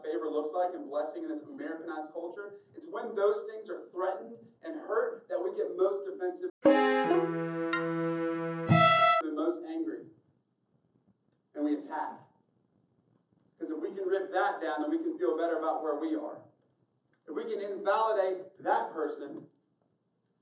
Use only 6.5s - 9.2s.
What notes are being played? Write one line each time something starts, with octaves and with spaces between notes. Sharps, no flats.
C4 D#4 G#4 C#5
E3 F4 F#4
C6 F6 A#6
A2 C3 E3 E5 F5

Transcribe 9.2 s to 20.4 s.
and most angry. And we attack. Because if we can rip that down, then we can feel better about where we are. If we can invalidate that person,